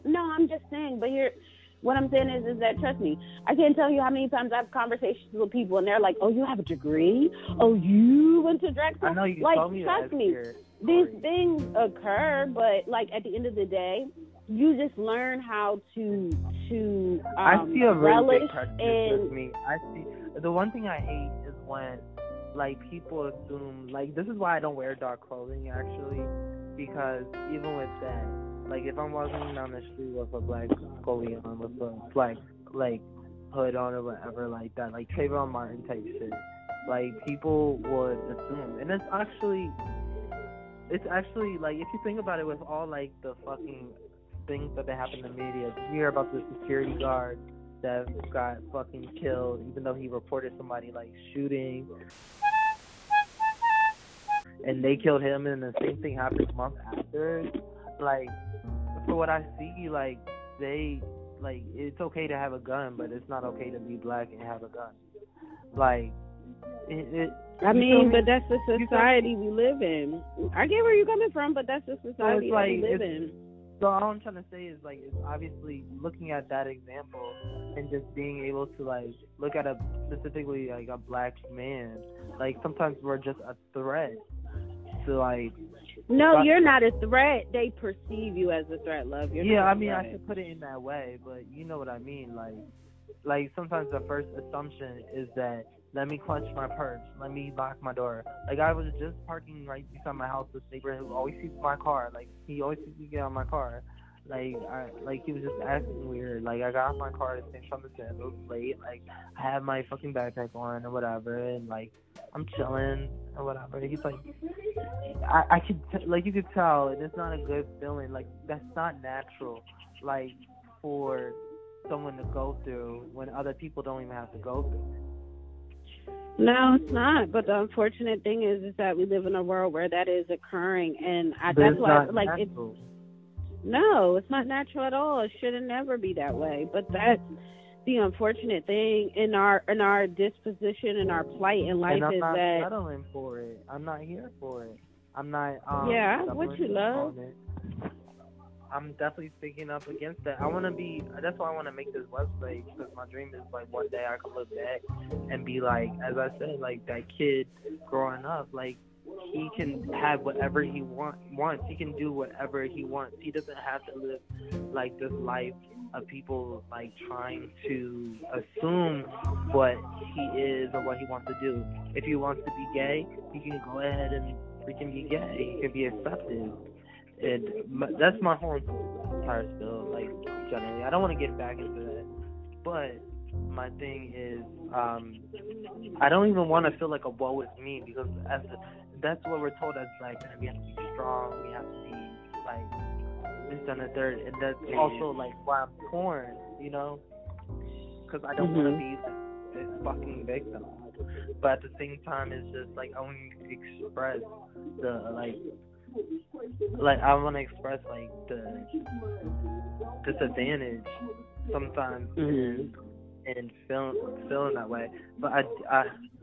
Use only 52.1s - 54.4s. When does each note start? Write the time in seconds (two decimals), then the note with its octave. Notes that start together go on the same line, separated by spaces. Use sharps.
52.42 G#5
52.51 A5
53.10 G#5
53.39 A5
53.62 A#5
53.69 A5
54.28 G#5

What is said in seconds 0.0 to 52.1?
No, I'm just saying. But here, what I'm saying is, is that trust me, I can't tell you how many times I have conversations with people and they're like, "Oh, you have a degree? Oh, you went to drag school?" I know you like, told me trust that. me, these things occur, but like at the end of the day, you just learn how to to um, I see a really relish big prejudice and with me. I see the one thing I hate is when like people assume like this is why I don't wear dark clothing actually because even with that like if I'm walking down the street with a black pullover on with a black like hood on or whatever like that like Trayvon Martin type shit like people would assume and it's actually it's actually like if you think about it with all like the fucking things that happen in the media. You hear about the security guard that got fucking killed, even though he reported somebody like shooting,